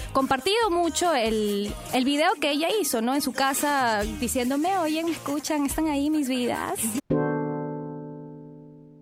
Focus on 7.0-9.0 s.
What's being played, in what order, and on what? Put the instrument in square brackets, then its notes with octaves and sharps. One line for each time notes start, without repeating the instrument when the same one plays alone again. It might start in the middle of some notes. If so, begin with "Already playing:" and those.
[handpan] D#3 B3 D4 F#4 A4 C5